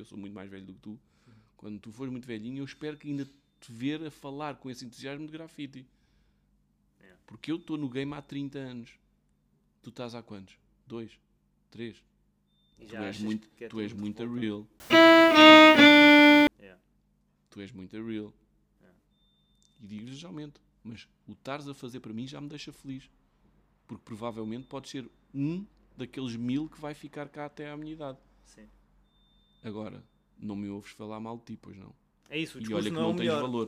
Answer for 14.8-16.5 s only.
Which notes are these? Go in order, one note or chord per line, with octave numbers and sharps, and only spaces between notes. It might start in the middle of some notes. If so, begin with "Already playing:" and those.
E4
D#4
D4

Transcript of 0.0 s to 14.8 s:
eu sou muito mais velho do que tu, quando tu fores muito velhinho, eu espero que ainda te ver a falar com esse entusiasmo de grafite. É. Porque eu estou no game há 30 anos. Tu estás há quantos? Dois? Três? E Tu és muito, que é tu és muito real.